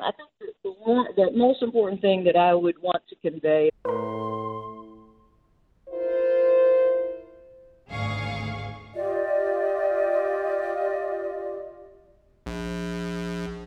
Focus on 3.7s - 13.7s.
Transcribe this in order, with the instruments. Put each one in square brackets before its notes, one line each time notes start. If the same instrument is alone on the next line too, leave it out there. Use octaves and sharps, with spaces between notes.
[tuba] A2 [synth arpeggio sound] A#4 B4 [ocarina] C6
[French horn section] E4 F4 A#4 C5
[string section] G#1 D2 G#4 F5 C#6
[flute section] F4 G4 D5 D#5
[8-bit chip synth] A#1